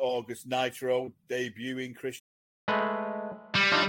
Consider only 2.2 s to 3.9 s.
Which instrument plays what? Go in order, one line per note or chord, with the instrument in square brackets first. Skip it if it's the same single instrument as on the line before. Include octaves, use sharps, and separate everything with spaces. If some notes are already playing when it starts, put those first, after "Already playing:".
[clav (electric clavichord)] G#3 A3 B4
[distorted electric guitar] G3
[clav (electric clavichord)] D4 D#4 F4